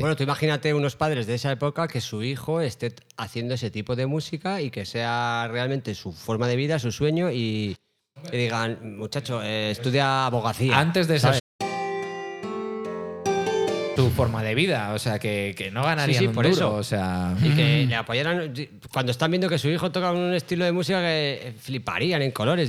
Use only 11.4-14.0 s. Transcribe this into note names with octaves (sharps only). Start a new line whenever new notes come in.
F3 G4
F4
A3
F2
F3 G4
A4
F4 D5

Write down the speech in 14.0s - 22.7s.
su forma de vida, o sea, que, que no ganarían Sí, sí, un por duro, eso. o sea... Y que le apoyaran. Cuando están viendo que su hijo toca un estilo de música que fliparían en colores,